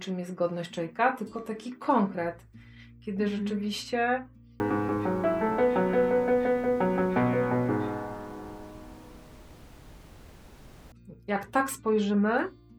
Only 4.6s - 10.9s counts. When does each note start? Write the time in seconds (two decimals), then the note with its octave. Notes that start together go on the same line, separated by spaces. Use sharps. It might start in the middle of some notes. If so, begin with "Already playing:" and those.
Already playing: G#2 B3
4.70 G#2
4.89 G#2
5.05 F#3
5.24 E4
5.41 A3
5.58 B3
5.76 F#3
5.93 B3
6.11 B3
6.28 B3
6.45 B3
6.64 B3
6.80 F#3
6.98 F#3
7.16 B2
7.33 B3
7.51 B2
7.68 G#2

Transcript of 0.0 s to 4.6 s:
czym jest godność człowieka, tylko taki konkret, kiedy mm. rzeczywiście,